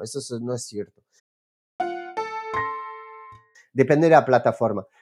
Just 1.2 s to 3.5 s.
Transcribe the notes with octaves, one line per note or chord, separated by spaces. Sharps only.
F4 F#5
A4
C6 A#6